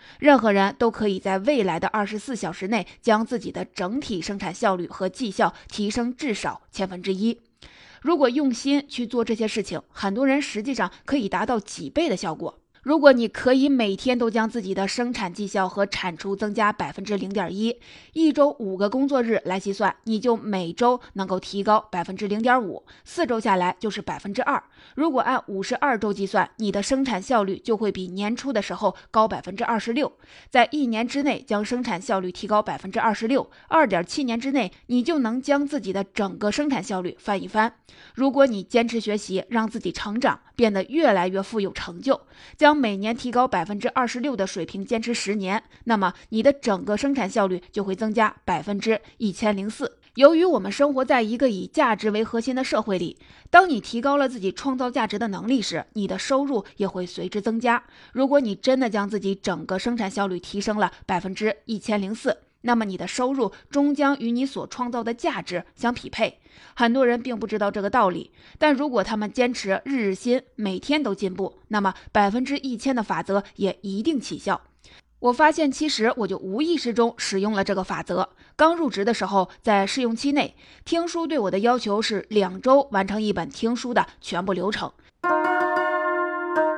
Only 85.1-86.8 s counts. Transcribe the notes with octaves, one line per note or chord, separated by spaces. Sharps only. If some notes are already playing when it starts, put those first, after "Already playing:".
F4
D#4
F4
F4
F4
D#4